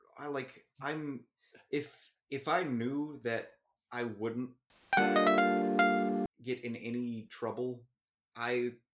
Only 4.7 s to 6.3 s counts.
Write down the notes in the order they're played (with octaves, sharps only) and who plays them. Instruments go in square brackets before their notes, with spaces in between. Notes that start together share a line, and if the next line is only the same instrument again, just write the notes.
[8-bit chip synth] G5
[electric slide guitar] G3 A#3 D4 F4 A4 [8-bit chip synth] F#5
[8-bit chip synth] D#5
E5
F5
F5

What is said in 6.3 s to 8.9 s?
get in any trouble i